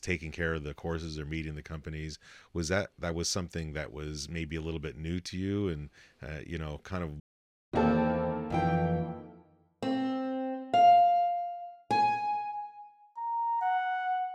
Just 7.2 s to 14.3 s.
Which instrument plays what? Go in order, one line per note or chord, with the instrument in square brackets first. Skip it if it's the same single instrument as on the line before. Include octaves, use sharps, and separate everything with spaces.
[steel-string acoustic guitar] E2 C4 [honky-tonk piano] D#3 A#3 A4
[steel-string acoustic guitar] F2 E3 G5
C4
F5
G#5
[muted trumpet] A#5
F#5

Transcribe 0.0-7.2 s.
taking care of the courses or meeting the companies. Was that that was something that was maybe a little bit new to you? And uh, you know kind of